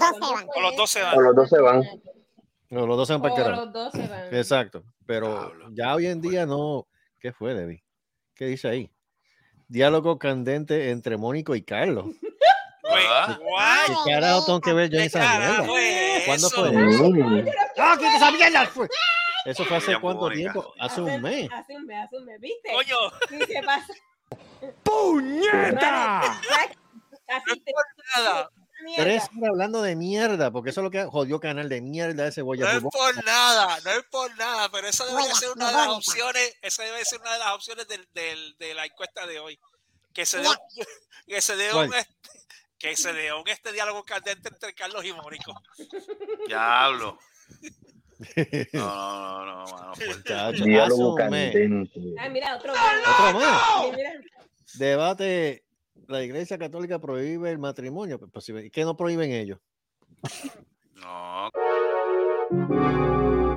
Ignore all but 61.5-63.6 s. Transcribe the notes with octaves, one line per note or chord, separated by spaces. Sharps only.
F#4 A4 A#4 C#5 D#5
C#3 F#3 F4
B1 D3 C4 F#4 G#4 D6